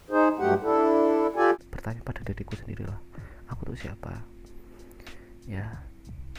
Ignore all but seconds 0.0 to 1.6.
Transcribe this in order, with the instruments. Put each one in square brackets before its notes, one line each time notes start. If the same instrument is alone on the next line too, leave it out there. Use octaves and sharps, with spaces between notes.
[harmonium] D#4 G#4 C5
G2 F#3 A3 G4 F#5
D4 E4 A4
F4 G4 A4 D5 G#5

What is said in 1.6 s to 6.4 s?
bertanya pada diriku sendirilah aku tuh siapa? Ya